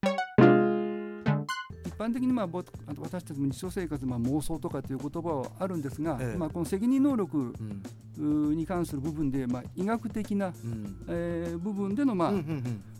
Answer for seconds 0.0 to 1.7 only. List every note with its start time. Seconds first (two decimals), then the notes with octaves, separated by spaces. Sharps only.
0.03 G3 C#5
0.18 F#5
0.38 C3 G#3 B3 D4 F4
1.26 D3 G#3 A3
1.49 C6 F#6